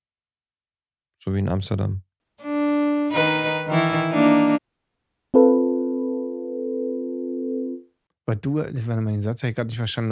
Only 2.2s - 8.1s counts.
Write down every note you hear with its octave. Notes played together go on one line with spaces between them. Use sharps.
D4
D#3 D#4 B4
D#3 E3 E4
A#3 D4 D#4
C4 F4 A4 B4